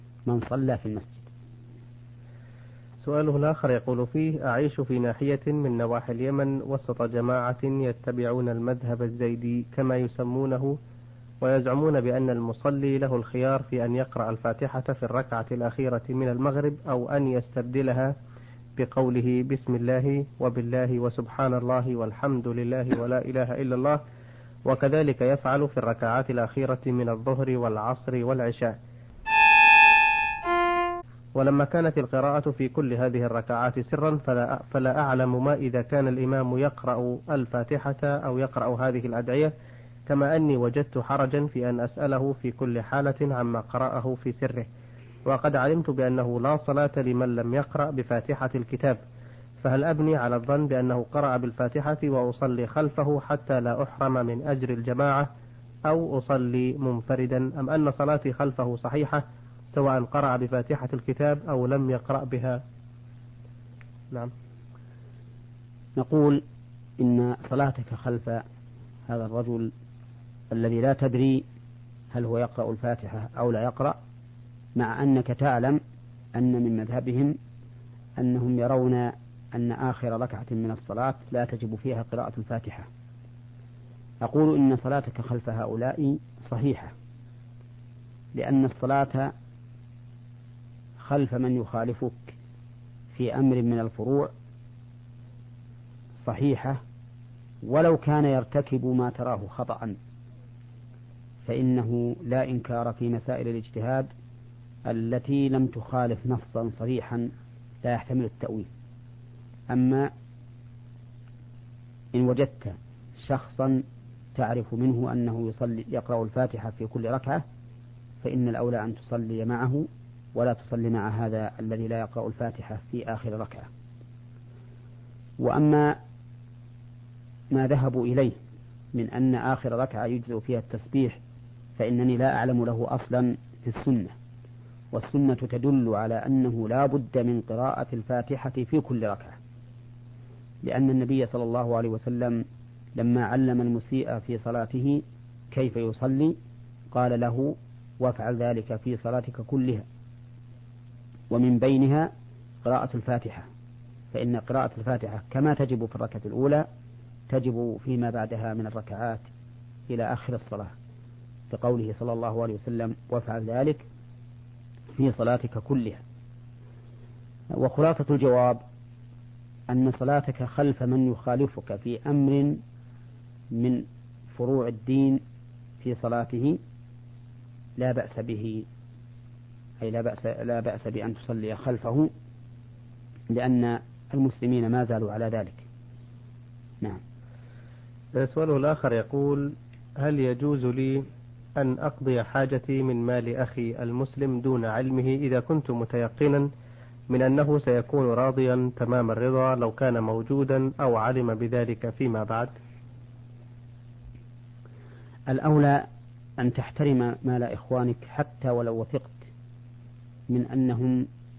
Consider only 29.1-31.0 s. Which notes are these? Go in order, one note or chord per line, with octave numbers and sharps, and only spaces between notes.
G#5 A5
F4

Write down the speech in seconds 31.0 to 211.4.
ولما كانت القراءة في كل هذه الركعات سرا فلا, فلا أعلم ما إذا كان الإمام يقرأ الفاتحة أو يقرأ هذه الأدعية كما أني وجدت حرجا في أن أسأله في كل حالة عما قرأه في سره. وقد علمت بأنه لا صلاة لمن لم يقرأ بفاتحة الكتاب. فهل أبني على الظن بأنه قرأ بالفاتحة وأصلي خلفه حتى لا أحرم من أجر الجماعة أو أصلي منفردا أم أن صلاتي خلفه صحيحة سواء قرأ بفاتحة الكتاب أو لم يقرأ بها. نعم. نقول إن صلاتك خلف هذا الرجل الذي لا تدري هل هو يقرأ الفاتحة أو لا يقرأ مع أنك تعلم أن من مذهبهم أنهم يرون أن آخر ركعة من الصلاة لا تجب فيها قراءة الفاتحة. أقول إن صلاتك خلف هؤلاء صحيحة لأن الصلاة خلف من يخالفك في أمر من الفروع صحيحة ولو كان يرتكب ما تراه خطأ فإنه لا إنكار في مسائل الاجتهاد التي لم تخالف نصا صريحا لا يحتمل التأويل. أما إن وجدت شخصا تعرف منه أنه يصلي يقرأ الفاتحة في كل ركعة فإن الأولى أن تصلي معه ولا تصلي مع هذا الذي لا يقرأ الفاتحة في آخر ركعة. وأما ما ذهبوا إليه من أن آخر ركعة يجزئ فيها التسبيح فإنني لا أعلم له أصلا في السنة. والسنة تدل على أنه لا بد من قراءة الفاتحة في كل ركعة. لأن النبي صلى الله عليه وسلم لما علم المسيء في صلاته كيف يصلي قال له وافعل ذلك في صلاتك كلها. ومن بينها قراءة الفاتحة. فإن قراءة الفاتحة كما تجب في الركعة الأولى تجب فيما بعدها من الركعات إلى آخر الصلاة. بقوله صلى الله عليه وسلم وافعل ذلك في صلاتك كلها. وخلاصة الجواب أن صلاتك خلف من يخالفك في أمر من فروع الدين في صلاته لا بأس به. أي لا بأس, لا بأس بأن تصلي خلفه لأن المسلمين ما زالوا على ذلك. نعم. سؤاله الآخر يقول هل يجوز لي أن أقضي حاجتي من مال أخي المسلم دون علمه إذا كنت متيقنا من أنه سيكون راضيا تمام الرضا لو كان موجودا أو علم بذلك فيما بعد؟ الأولى أن تحترم مال إخوانك حتى ولو وثقت. من أنهم